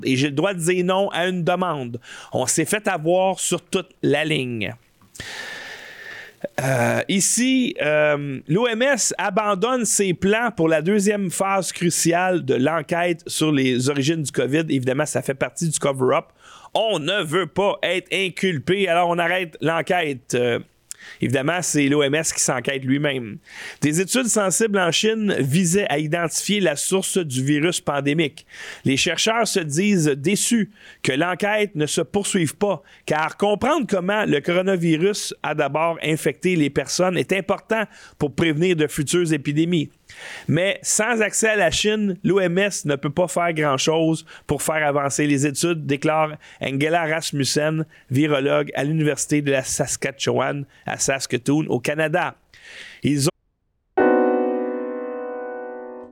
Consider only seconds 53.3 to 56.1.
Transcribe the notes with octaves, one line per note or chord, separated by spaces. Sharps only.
B3 C4 D4 D#4 F#4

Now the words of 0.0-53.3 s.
Et j'ai le droit de dire non à une demande. On s'est fait avoir sur toute la ligne. Euh, ici, euh, l'OMS abandonne ses plans pour la deuxième phase cruciale de l'enquête sur les origines du COVID. Évidemment, ça fait partie du cover-up. On ne veut pas être inculpé, alors on arrête l'enquête. Euh, Évidemment, c'est l'OMS qui s'enquête lui-même. Des études sensibles en Chine visaient à identifier la source du virus pandémique. Les chercheurs se disent déçus que l'enquête ne se poursuive pas, car comprendre comment le coronavirus a d'abord infecté les personnes est important pour prévenir de futures épidémies. Mais sans accès à la Chine, l'OMS ne peut pas faire grand-chose pour faire avancer les études, déclare Angela Rasmussen, virologue à l'Université de la Saskatchewan à Saskatoon, au Canada. Ils